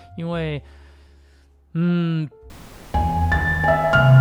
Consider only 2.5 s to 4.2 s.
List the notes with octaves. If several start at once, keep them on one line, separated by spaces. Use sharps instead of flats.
E2 G#5
D#3 A6
E5 G#5
C3 A#3 F6